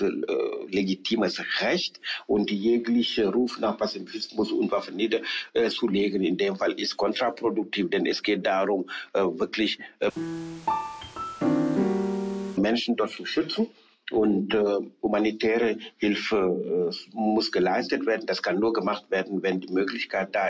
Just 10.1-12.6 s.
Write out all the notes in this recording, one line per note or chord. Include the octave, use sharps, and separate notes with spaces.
E3
A5 D6
G7
E6
D#3 E3 C4 D4 F4
G3 A#3 F#4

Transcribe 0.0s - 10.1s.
äh, legitimes Recht und jegliche Ruf nach Pazifismus und Waffen niederzulegen in dem Fall ist kontraproduktiv, denn es geht darum, äh, wirklich äh,